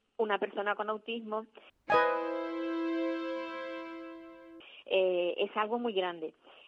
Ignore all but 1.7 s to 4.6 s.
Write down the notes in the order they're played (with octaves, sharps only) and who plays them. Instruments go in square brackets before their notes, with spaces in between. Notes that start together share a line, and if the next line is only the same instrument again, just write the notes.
[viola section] E4 C5 [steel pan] B4 D#5 G#5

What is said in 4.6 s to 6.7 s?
eh, es algo muy grande.